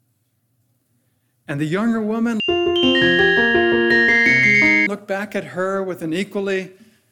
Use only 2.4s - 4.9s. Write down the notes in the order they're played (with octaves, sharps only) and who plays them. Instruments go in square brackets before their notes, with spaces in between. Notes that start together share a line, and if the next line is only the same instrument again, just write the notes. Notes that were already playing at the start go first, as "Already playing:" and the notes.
Already playing: [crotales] F7
[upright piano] F4
F4
[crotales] G7
[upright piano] C4 [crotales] F7
[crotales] A#6
[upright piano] F3 [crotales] G#6
[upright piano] G4 [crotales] G#6
[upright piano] A#3 [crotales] G#6
[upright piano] F4
A#3
[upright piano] A#3 [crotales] A#6
[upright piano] A#3 [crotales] C7
[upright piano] C3 [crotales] C#7
[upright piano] G#3 [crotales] C7
[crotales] C#7
[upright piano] D#4 [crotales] C7